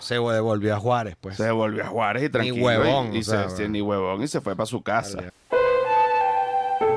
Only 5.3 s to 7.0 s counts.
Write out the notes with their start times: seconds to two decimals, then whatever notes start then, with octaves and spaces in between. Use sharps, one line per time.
5.52 B4 C5
5.87 A5
6.21 G5
6.81 A4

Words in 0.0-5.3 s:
Se devolvió a Juárez, pues. Se devolvió a Juárez y tranquilo. huevón, y, y o sea, se- ni huevón y se fue para su casa.